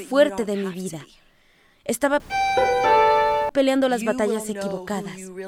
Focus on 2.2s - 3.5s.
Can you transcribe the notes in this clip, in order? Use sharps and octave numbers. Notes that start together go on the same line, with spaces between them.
G5
B4
A4 D5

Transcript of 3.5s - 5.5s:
peleando las batallas equivocadas.